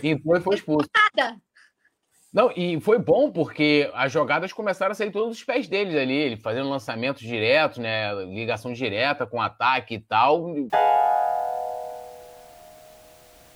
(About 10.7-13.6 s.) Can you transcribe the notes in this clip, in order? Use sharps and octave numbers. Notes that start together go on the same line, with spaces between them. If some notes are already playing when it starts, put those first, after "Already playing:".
B4 D#5 F5 F#5 G#5 A5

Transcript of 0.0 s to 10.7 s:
Entrou e foi expulso. Nada. Não, e foi bom porque as jogadas começaram a sair todos os pés deles ali, ele fazendo lançamentos diretos, né? Ligação direta com ataque e tal.